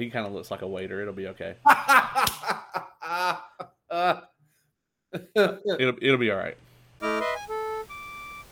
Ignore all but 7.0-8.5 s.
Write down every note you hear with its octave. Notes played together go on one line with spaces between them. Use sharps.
A3 E4 D#5 D6 F6
B4 D#5 E5 C6
G#5
A4
D6